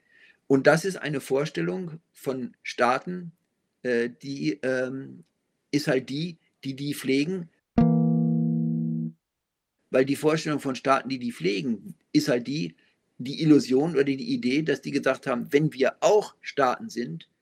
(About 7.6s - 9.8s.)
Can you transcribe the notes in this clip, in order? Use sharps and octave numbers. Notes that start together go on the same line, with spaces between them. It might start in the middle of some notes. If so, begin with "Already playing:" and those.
E3 A#3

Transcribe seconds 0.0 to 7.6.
Und das ist eine Vorstellung von Staaten, äh, die ähm, ist halt die, die die pflegen,